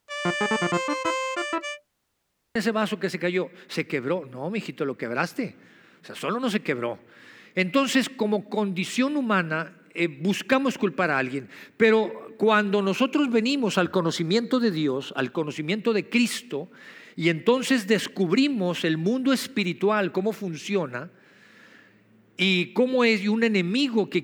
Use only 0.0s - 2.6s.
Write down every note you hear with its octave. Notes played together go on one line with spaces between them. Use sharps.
D5
F3
G#3
A3
F3
F3 C5
D4 C5
E4 C5
F4 D5
E4
D5